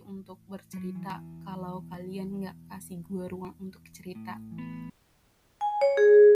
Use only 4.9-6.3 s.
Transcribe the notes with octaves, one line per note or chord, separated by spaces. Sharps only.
G#5
C#5
G#4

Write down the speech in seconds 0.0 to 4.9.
untuk bercerita kalau kalian nggak kasih gue ruang untuk cerita.